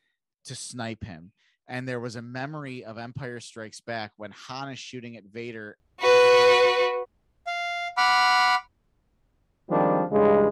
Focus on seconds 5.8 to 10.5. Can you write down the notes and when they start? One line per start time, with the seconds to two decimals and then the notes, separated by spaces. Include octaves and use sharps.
6.01 F#4 B4
7.47 F5
7.97 F#5 B5 D6 F6
9.70 D#3 F3 G3 G#3 C4 D4
10.11 A1 G2 C#3 G#3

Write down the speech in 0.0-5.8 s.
to snipe him. And there was a memory of Empire Strikes Back when Han is shooting at Vader